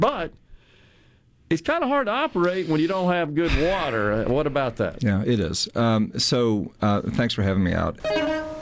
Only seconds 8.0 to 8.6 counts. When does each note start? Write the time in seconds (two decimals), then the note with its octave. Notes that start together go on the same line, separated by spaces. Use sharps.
8.04 D#5
8.10 G#4
8.16 D#4
8.21 D4
8.27 D#4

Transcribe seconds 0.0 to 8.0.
But it's kind of hard to operate when you don't have good water. Uh, What about that? Yeah, it is. Um, so uh, thanks for having me out.